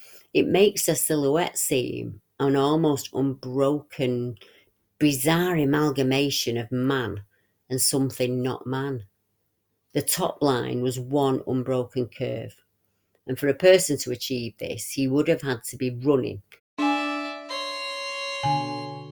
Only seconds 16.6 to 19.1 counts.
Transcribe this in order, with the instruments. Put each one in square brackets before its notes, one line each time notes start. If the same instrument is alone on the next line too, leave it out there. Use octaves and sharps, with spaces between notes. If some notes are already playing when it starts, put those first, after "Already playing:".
[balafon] D4 G#5 [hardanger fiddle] D5 E5
[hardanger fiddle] C#5 C6
[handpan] B2 D3 [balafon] G#5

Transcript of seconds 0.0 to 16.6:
It makes a silhouette seem an almost unbroken bizarre amalgamation of man and something not man. The top line was one unbroken curve, and for a person to achieve this, he would have had to be running,